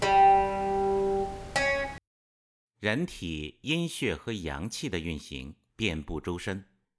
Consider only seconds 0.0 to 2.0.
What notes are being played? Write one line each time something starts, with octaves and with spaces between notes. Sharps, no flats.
G3
C#4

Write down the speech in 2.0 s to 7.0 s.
人体阴血和阳气的运行遍布周身，